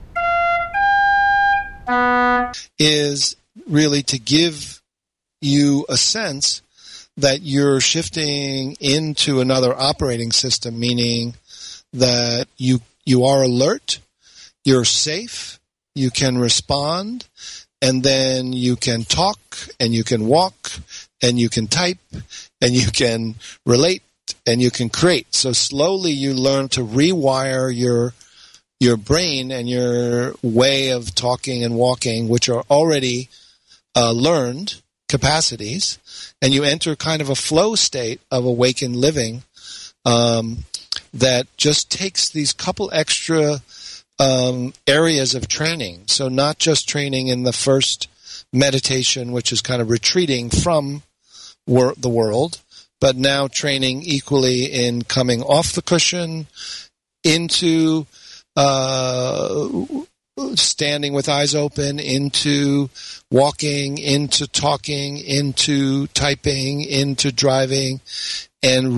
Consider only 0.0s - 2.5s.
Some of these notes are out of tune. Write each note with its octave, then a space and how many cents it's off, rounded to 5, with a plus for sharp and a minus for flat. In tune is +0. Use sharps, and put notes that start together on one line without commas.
F5 -25
G5 +40
B3 -5